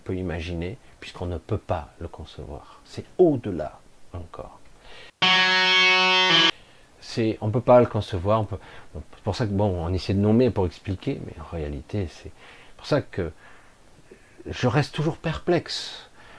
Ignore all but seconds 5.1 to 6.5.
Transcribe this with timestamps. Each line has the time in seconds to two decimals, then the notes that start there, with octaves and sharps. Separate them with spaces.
5.23 F#3
6.30 E3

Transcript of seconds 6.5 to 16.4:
C'est, on ne peut pas le concevoir. On peut, c'est pour ça que bon, on essaie de nommer pour expliquer, mais en réalité, c'est pour ça que je reste toujours perplexe.